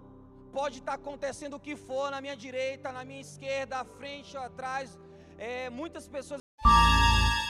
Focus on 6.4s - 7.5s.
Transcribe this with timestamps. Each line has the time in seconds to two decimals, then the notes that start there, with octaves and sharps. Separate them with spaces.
6.65 A1 F2 B3 A5 A#5 D6 G#6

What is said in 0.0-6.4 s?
Pode estar acontecendo o que for na minha direita, na minha esquerda, à frente ou atrás, é, muitas pessoas